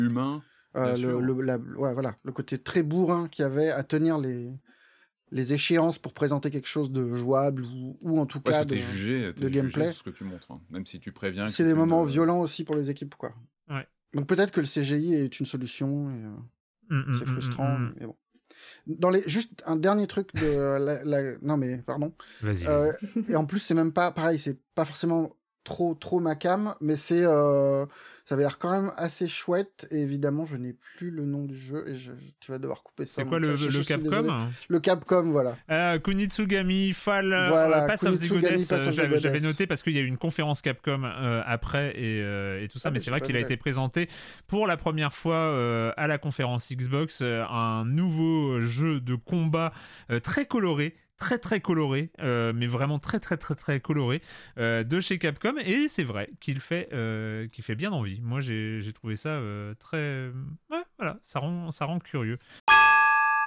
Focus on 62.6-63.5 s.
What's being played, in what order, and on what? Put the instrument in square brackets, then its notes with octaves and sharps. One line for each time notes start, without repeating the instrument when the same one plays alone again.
[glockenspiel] A5 D6 G#6 D#7 E7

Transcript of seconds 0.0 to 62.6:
Humain. Euh, le, le, la, ouais, voilà, le côté très bourrin qu'il y avait à tenir les, les échéances pour présenter quelque chose de jouable ou, ou en tout Parce cas que de, jugé, de gameplay. Ce que tu montres, hein. même si tu préviens. C'est des moments de... violents aussi pour les équipes, quoi. Ouais. Donc peut-être que le CGI est une solution. Et, euh, mm, c'est mm, frustrant, mm, mais bon. Dans les, juste un dernier truc de la, la... non mais pardon. Vas-y. Euh, et en plus c'est même pas pareil, c'est pas forcément trop trop ma cam, mais c'est euh, ça avait l'air quand même assez chouette. Et évidemment, je n'ai plus le nom du jeu et je, tu vas devoir couper ça. C'est quoi le, Capcom Le Capcom, voilà. euh, Kunitsugami Fall Voilà, euh, Pass of the Goddess. The J'avais noté parce qu'il y a eu une conférence Capcom euh, après et, euh, et tout ça, Ah, mais mais c'est vrai qu'il a été présenté pour la première fois euh, à la conférence Xbox, euh, un nouveau jeu de combat euh, très coloré très très coloré, euh, mais vraiment très très très très coloré euh, de chez Capcom et c'est vrai qu'il fait euh, qu'il fait bien envie. Moi j'ai trouvé ça très ouais voilà ça rend ça rend curieux.